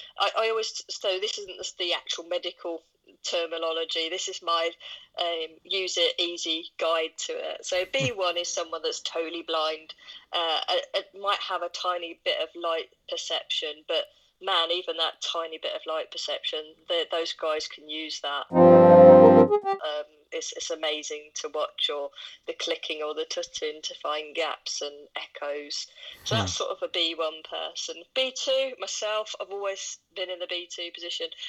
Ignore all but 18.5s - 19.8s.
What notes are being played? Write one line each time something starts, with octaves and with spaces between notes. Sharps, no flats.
G2 F3 C4 D#4
D#4
D#4
D#4
A#4
A#4
G#4
G4